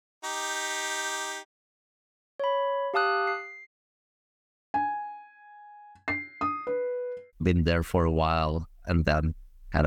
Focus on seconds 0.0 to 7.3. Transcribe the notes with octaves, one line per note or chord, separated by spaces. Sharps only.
D#4 G4
C#5 B5
G4 F5 A5 D#6 F#6
C7
G#5
C7
D#6
B4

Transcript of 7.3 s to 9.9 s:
Been there for a while, and then kind